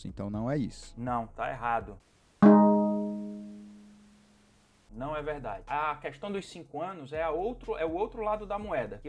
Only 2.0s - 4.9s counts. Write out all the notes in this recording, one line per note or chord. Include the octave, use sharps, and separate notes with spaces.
G#3 D#4